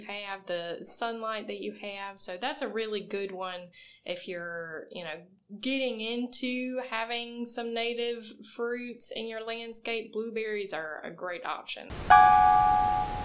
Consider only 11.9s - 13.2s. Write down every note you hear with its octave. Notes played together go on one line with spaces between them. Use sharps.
F#5 G#5 D6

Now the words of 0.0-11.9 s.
have, the sunlight that you have. So that's a really good one if you're, you know, getting into having some native fruits in your landscape. Blueberries are a great option.